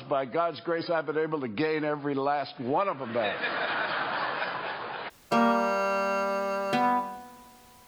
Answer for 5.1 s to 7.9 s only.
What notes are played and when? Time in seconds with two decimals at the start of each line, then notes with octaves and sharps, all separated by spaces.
5.32 G3 A#3
6.73 B3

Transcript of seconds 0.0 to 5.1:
By God's grace, I've been able to gain every last one of them back.